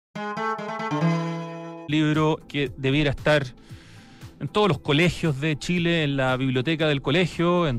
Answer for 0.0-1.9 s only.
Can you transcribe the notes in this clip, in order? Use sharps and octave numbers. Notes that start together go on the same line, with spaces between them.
G#3
A3
G#3
A3
A3
D3
E3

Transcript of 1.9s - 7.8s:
libro que debiera estar en todos los colegios de Chile, en la biblioteca del colegio, en